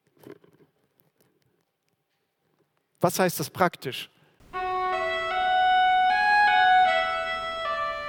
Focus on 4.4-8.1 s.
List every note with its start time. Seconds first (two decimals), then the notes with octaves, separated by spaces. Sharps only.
4.54 F#4
4.93 E5
5.31 F#5
6.10 G#5
6.48 F#5
6.87 E5
7.65 D5